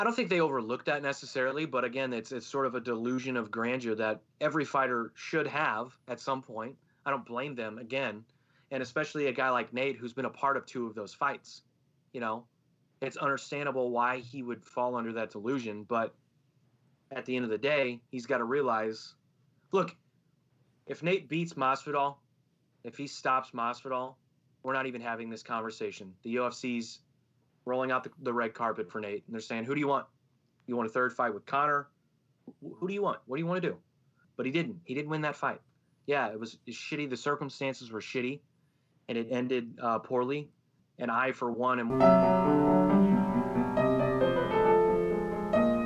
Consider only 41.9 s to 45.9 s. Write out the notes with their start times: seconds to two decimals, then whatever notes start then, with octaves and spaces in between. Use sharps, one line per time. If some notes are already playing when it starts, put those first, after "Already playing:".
Already playing: C3
42.00 F#3 E5
42.22 F#3
42.44 D3
42.67 F#3
42.89 G3
43.11 B2
43.33 B2
43.55 B2
43.77 C3 D#5
43.99 C3 D5
44.21 F3 C5
44.36 B4
44.44 G#3
44.51 A4
44.65 F3 A4
44.88 F3
45.10 G#3
45.32 G#3
45.53 A#2 D#5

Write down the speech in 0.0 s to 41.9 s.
don't think they overlooked that necessarily, but again, it's it's sort of a delusion of grandeur that every fighter should have at some point. I don't blame them again, and especially a guy like Nate who's been a part of two of those fights. You know, it's understandable why he would fall under that delusion, but at the end of the day, he's got to realize, look, if Nate beats Masvidal, if he stops Masvidal, we're not even having this conversation. The UFC's rolling out the, the red carpet for Nate, and they're saying, "Who do you want? You want a third fight with Conor? Who do you want? What do you want to do?" But he didn't. He didn't win that fight. Yeah, it was shitty. The circumstances were shitty, and it ended uh, poorly. And I, for one, am